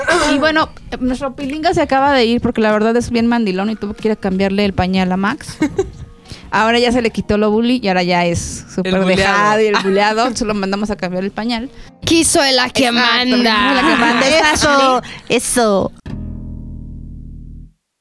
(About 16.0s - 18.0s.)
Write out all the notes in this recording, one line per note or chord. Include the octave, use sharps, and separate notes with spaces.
E1 D#2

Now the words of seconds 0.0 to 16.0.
y bueno, nuestro pilinga se acaba de ir porque la verdad es bien mandilón y tuvo que ir a cambiarle el pañal a Max. Ahora ya se le quitó lo bully y ahora ya es súper dejado y el buleado. Solo mandamos a cambiar el pañal. Quiso la que Exacto, manda. la que manda es Eso, eso.